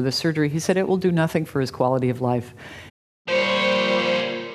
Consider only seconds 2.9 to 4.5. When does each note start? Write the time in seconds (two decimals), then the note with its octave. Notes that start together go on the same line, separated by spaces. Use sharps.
3.28 A#2 F3 G3 C5 C#5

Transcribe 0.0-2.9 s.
this surgery, he said, It will do nothing for his quality of life.